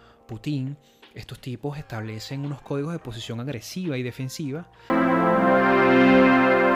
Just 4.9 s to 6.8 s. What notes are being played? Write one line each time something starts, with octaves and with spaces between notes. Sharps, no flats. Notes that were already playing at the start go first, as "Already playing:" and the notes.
Already playing: A2 F3 C4 E4
C3 G3 C4 F4 C5